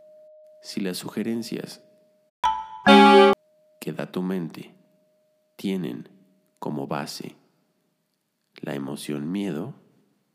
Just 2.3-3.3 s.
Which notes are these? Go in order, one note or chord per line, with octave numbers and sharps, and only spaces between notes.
A5 B5
G#3 C#4 G4